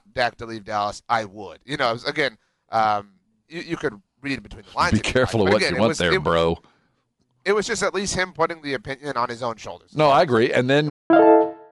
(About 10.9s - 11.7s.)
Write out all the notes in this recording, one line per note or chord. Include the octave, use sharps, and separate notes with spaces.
E4 A4 D#5 F5 A5